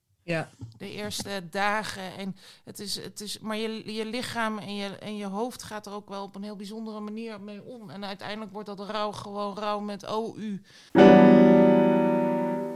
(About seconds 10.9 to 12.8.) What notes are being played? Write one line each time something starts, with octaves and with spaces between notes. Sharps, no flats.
E3 F#3 G3 B3 D4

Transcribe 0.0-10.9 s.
Ja. De eerste dagen. En het is, het is, maar je, je lichaam en je, en je hoofd gaat er ook wel op een heel bijzondere manier mee om. En uiteindelijk wordt dat rouw gewoon rouw met OU.